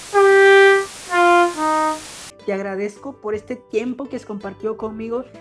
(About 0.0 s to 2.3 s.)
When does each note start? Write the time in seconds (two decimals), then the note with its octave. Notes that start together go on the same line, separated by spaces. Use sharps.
0.15 G4
1.10 F4
1.56 D#4